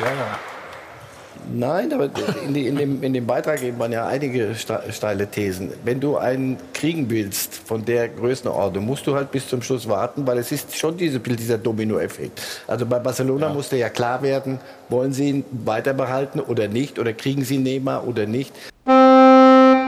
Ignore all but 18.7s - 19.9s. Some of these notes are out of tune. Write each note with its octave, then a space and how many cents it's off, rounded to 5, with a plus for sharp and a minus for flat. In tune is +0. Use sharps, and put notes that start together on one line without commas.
C4 +0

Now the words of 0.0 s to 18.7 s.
Ja, ja. Nein, aber in, die, in, dem, in dem Beitrag eben waren ja einige steile Thesen. Wenn du einen kriegen willst von der Größenordnung, musst du halt bis zum Schluss warten, weil es ist schon diese, dieser Dominoeffekt. Also bei Barcelona ja. musste ja klar werden, wollen sie ihn weiter behalten oder nicht, oder kriegen sie Neymar oder nicht.